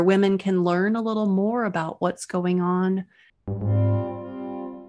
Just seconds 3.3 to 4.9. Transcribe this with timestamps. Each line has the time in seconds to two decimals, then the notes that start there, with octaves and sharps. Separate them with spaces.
3.48 G2
3.61 G#2 G3 C4 F4
4.18 G3 C4 F4